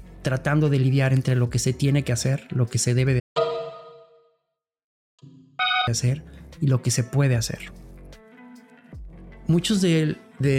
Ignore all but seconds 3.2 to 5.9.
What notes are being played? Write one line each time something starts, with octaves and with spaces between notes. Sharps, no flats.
A#4 D#5 E5
F#5 D#6